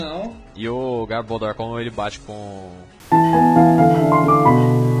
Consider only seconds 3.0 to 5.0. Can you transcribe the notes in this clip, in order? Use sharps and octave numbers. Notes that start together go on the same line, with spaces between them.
E3 A5
B3 G#5
E3 F5
D3 F5
E5
D4
C6
D3
D6
B2 B5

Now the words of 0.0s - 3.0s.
na final. E o Garbodor, como ele bate com.